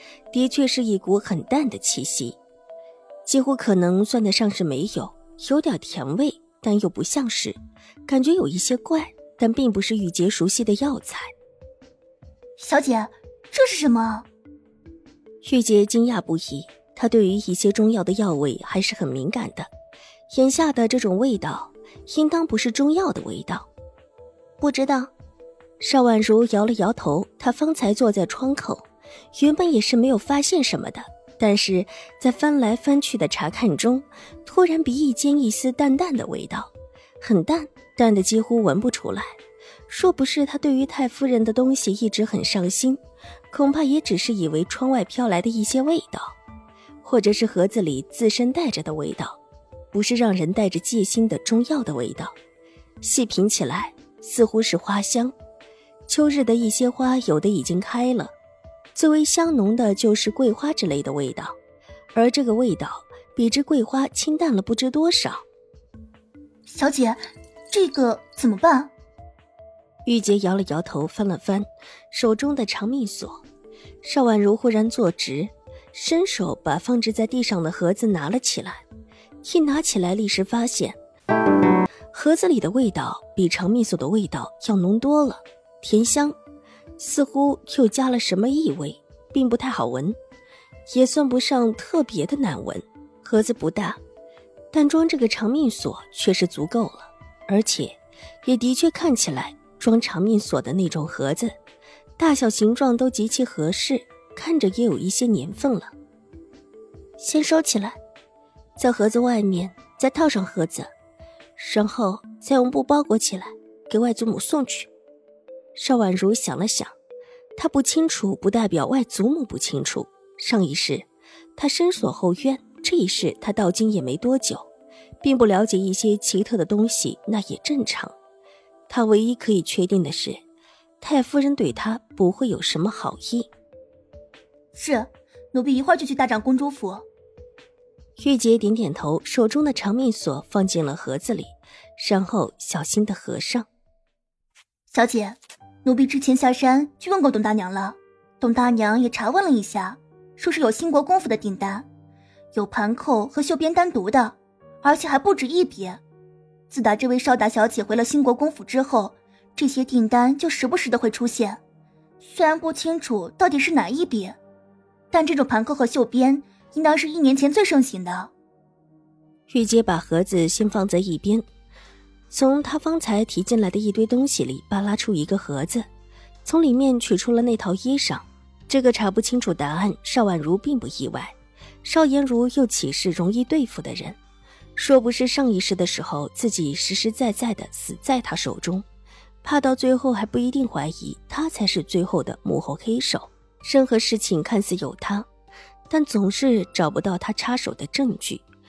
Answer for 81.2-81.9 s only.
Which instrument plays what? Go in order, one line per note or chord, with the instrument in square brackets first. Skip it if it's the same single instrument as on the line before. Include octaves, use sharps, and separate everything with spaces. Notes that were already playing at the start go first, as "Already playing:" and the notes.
[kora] A3 E4 G4
G2
F#3 B3